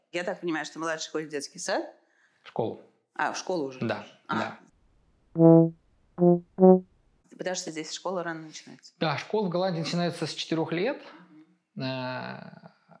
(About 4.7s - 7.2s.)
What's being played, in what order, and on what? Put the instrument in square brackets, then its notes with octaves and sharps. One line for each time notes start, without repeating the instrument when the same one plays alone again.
[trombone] E3
F3
F#3